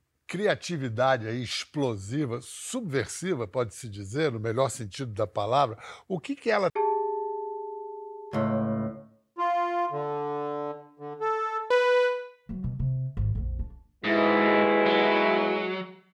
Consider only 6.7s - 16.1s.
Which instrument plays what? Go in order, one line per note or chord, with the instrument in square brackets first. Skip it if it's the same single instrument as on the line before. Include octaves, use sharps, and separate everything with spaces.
[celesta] G4 G#4 A5
[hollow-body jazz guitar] C#2 A2
[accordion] F4
D3
D3
A4
[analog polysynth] B4
[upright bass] E3 F#3
B2
C3
G#1
A#1 F2
D4
[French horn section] D#2 B2 E4 [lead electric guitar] G#2 [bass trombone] G#3
[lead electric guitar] F#3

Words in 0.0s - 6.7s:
criatividade aí explosiva, subversiva, pode-se dizer, no melhor sentido da palavra, o que, que ela